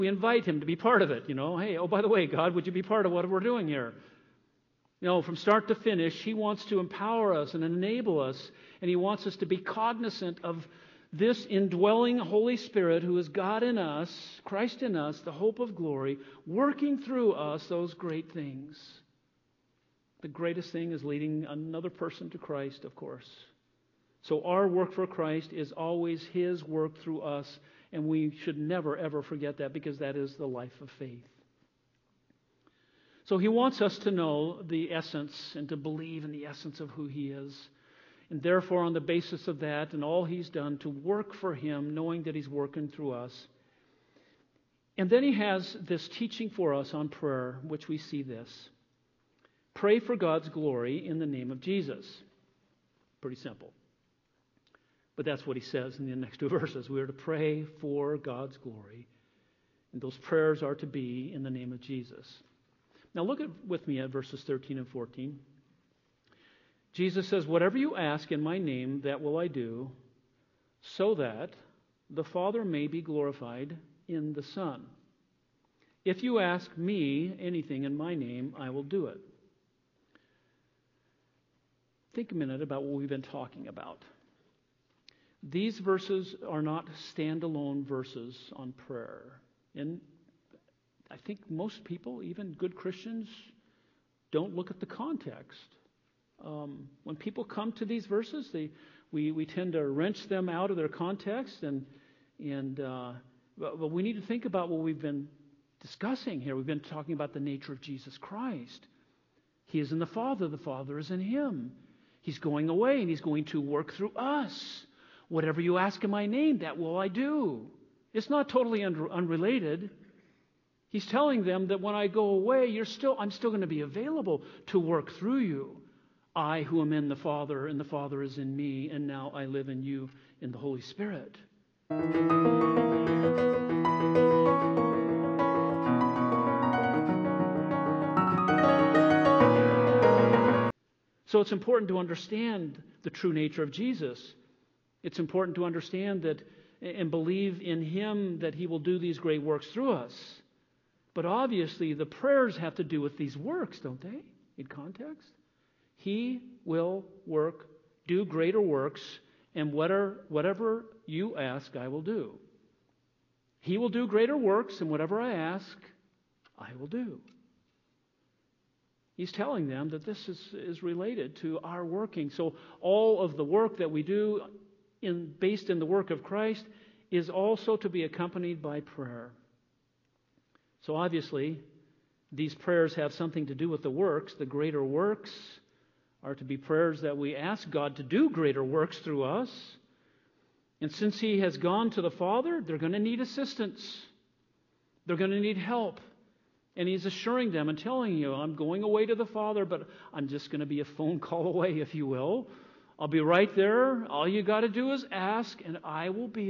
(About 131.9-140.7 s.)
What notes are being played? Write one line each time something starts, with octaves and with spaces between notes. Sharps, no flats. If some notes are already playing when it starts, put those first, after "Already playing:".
Already playing: D#3 E5
E3
E3
E3 D#6
A#3
E3 C#6
A#3
E3
E3
B3
B3
B3
E3
E3 B5
E3
B3
E3
C#4 C#6
E3
A#3 C#6
E3
E3
C#4
C#4 B5
E3
C#4
B2
B2 B5
B2 C#6
A#3 C#6
C#4
B2 A#5
F#5
A#3
F#5
D#3 F#5
F#3
C#4
F#3
D#3
C#4
D#3
C#4
F#3 E6
E6
F#3
D#6
D#3 F#5
D#5
C#4
C#5
D#3 C#5
D#3 D#5
D#3 F#5
C#4 C#5
A#2 B4
B3
B3
B3
G#3 A#4
A#2
A#2 A#4
B4
A#2
C#5